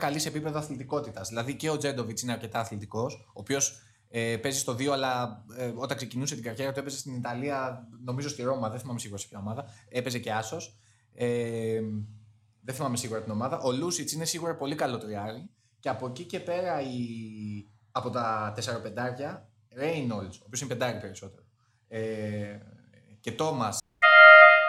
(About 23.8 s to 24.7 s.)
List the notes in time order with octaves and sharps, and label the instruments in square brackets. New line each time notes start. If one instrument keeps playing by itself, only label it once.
[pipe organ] D#5 F5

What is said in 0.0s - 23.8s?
καλή σε επίπεδο αθλητικότητας. Δηλαδή και ο Τζέντοβιτς είναι αρκετά αθλητικός, ο οποίος ε, παίζεις στο 2, αλλά ε, όταν ξεκινούσε την καριέρα του έπαιζε στην Ιταλία, νομίζω στη Ρώμα, δεν θυμάμαι σίγουρα σε ποια ομάδα. Έπαιζε και άσος. Ε, δεν θυμάμαι σίγουρα την ομάδα. Ο Λούσιτς είναι σίγουρα πολύ καλό τριάρι. Και από εκεί και πέρα η, από τα 4 πεντάρια, Reynolds, ο οποίος είναι πεντάρι περισσότερο, ε, και Τόμα